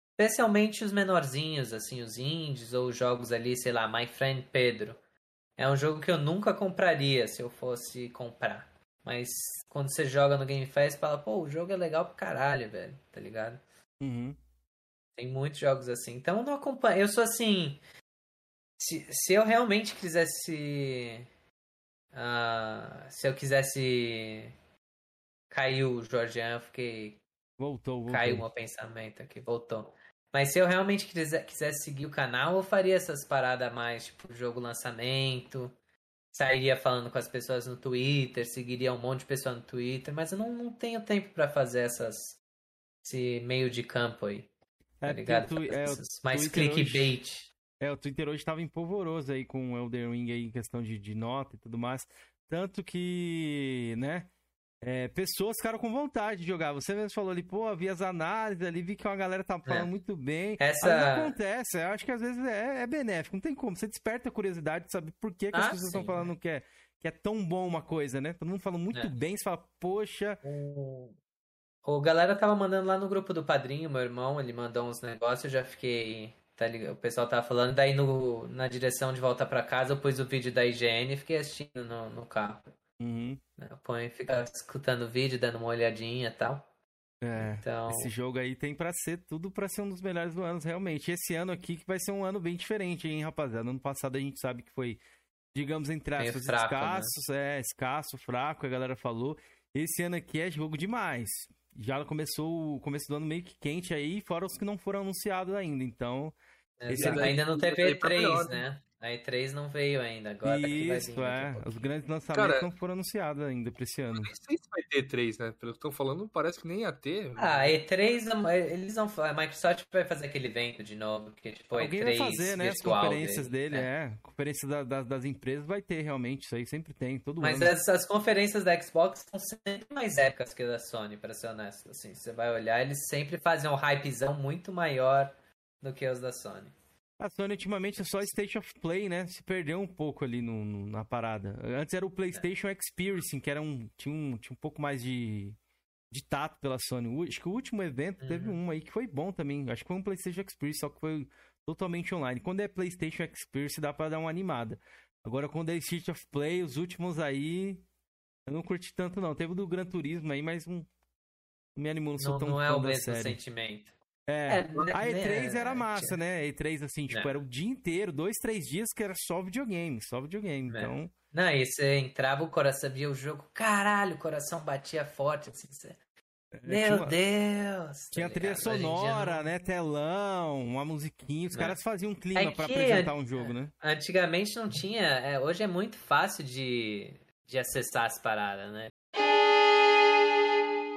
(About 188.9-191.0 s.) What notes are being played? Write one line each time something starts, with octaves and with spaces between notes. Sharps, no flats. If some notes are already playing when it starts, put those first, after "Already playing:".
D4 G#4